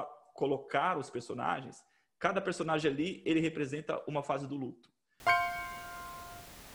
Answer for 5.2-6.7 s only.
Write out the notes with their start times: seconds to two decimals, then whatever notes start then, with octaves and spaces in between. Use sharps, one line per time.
5.27 F5 C6 G6 C#7